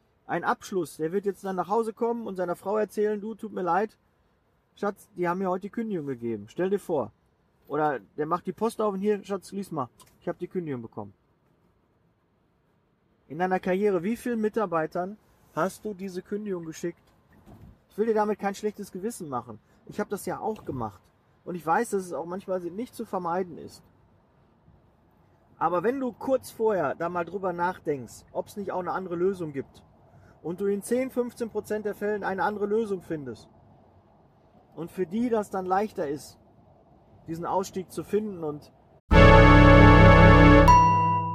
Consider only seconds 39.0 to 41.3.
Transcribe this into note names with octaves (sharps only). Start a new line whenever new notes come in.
D1 G#2 E3 D4 A4 C#5
B5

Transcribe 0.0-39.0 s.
ein Abschluss. Der wird jetzt dann nach Hause kommen und seiner Frau erzählen, du, tut mir leid, Schatz, die haben mir heute die Kündigung gegeben. Stell dir vor. Oder der macht die Post auf und hier, Schatz, lies mal. Ich habe die Kündigung bekommen. In deiner Karriere, wie vielen Mitarbeitern hast du diese Kündigung geschickt? Ich will dir damit kein schlechtes Gewissen machen. Ich habe das ja auch gemacht. Und ich weiß, dass es auch manchmal nicht zu vermeiden ist. Aber wenn du kurz vorher da mal drüber nachdenkst, ob es nicht auch eine andere Lösung gibt und du in 10, 15 Prozent der Fällen eine andere Lösung findest und für die das dann leichter ist, diesen Ausstieg zu finden und